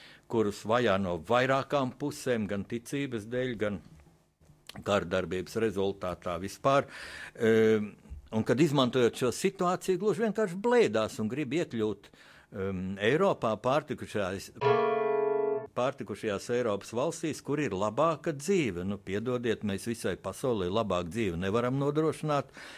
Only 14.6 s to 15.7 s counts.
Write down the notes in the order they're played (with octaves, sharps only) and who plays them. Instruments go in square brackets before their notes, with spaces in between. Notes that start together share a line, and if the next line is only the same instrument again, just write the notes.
[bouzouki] C#3 A3 A#3